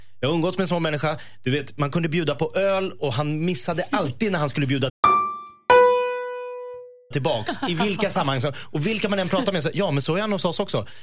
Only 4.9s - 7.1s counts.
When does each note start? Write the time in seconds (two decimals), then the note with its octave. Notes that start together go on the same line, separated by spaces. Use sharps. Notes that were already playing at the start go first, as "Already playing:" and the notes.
5.04 D6
5.70 B4